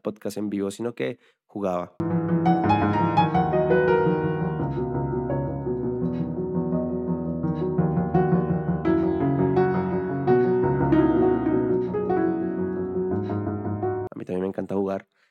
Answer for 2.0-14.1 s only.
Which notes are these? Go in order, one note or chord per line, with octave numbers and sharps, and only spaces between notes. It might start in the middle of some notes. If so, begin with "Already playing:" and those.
Already playing: G#2 E3
E3
E3
E3 F#5
G#2
G#5
G#2
A#5
E3
D#3 G#5
D#2 F#5
F#3 D#5
F#3 B4
F#3 A#4
D#3
D#3
D#2
C#2
B2
C#2
B2
C#2 C#5
C#2
B2
B2
E2
D#3
F#3
E2
E2 D#5
F#3
E2
E2
D#3
F#3
D#2
D#2
D#2 F#4
D#2
D#2
D#2
F#2 E4
F#2
C#3
F#2
F#2 F#4
F#2
F#2
C#3
B2 F#4
F#3
C#2
C#2
D#4
B2 E4
B2
F#4
B2
D#4
B2
F#3
F#2
G#4
F#2 F#4
E4
F#3
F#3
F#2
F#2
F#3
G#2
G#2
G#2
G#2
F#4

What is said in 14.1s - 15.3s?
A mí también me encanta jugar,